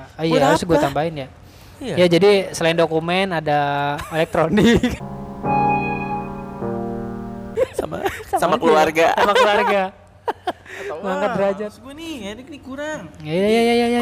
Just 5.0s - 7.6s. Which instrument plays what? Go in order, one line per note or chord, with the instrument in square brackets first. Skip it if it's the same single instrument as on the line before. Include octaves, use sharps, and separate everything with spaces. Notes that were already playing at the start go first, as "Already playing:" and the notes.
Already playing: [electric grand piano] C#2 C#3 G3
[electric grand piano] D#2 C#3 G3 A#3 [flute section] G#5
[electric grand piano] A#2 G3 A#3